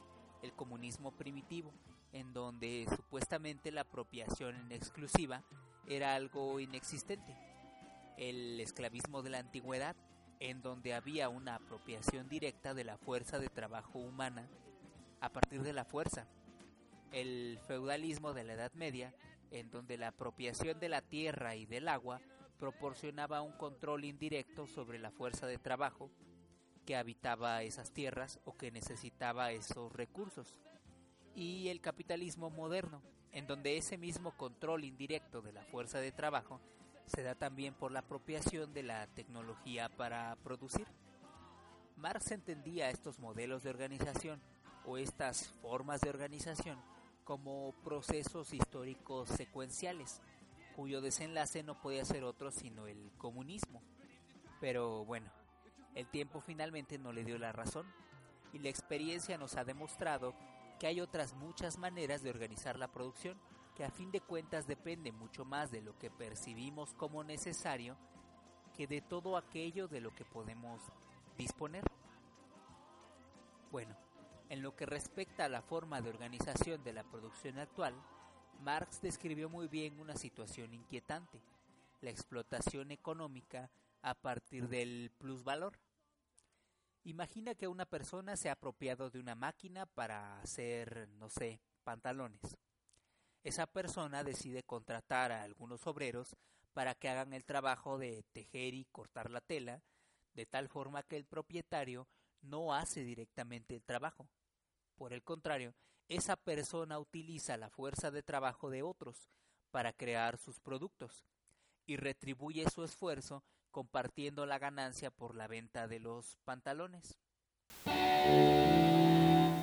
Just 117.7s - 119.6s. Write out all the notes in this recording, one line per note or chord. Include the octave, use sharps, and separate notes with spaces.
D4 F#4
D2
E3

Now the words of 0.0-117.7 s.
El comunismo primitivo, en donde supuestamente la apropiación en exclusiva era algo inexistente. El esclavismo de la antigüedad, en donde había una apropiación directa de la fuerza de trabajo humana a partir de la fuerza. El feudalismo de la Edad Media, en donde la apropiación de la tierra y del agua proporcionaba un control indirecto sobre la fuerza de trabajo que habitaba esas tierras o que necesitaba esos recursos. Y el capitalismo moderno, en donde ese mismo control indirecto de la fuerza de trabajo se da también por la apropiación de la tecnología para producir. Marx entendía estos modelos de organización o estas formas de organización como procesos históricos secuenciales, cuyo desenlace no podía ser otro sino el comunismo. Pero bueno, el tiempo finalmente no le dio la razón y la experiencia nos ha demostrado que hay otras muchas maneras de organizar la producción que a fin de cuentas depende mucho más de lo que percibimos como necesario que de todo aquello de lo que podemos disponer. Bueno, en lo que respecta a la forma de organización de la producción actual, Marx describió muy bien una situación inquietante, la explotación económica a partir del plusvalor. Imagina que una persona se ha apropiado de una máquina para hacer, no sé, pantalones. Esa persona decide contratar a algunos obreros para que hagan el trabajo de tejer y cortar la tela, de tal forma que el propietario no hace directamente el trabajo. Por el contrario, esa persona utiliza la fuerza de trabajo de otros para crear sus productos y retribuye su esfuerzo compartiendo la ganancia por la venta de los pantalones.